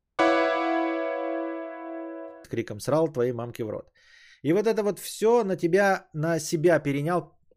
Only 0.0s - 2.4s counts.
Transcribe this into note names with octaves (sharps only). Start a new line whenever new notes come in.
E4 B4 C#5 F5 F#5 D6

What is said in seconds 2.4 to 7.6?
с криком «Срал твоей мамке в рот». И вот это вот все на тебя, на себя перенял